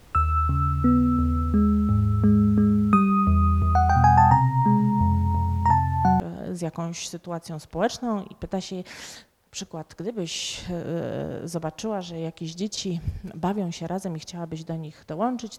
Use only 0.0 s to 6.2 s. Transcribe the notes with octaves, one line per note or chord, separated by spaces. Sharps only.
D#2 E6
C#3
B3
D#2
G#3
G#2
G#3
G#3
G3 D#6
E2
E2
F#5
G5
B2
G#5
A5
C3 A#5
G#3
F2
F2
A#5
C3 A5
F#3 F#5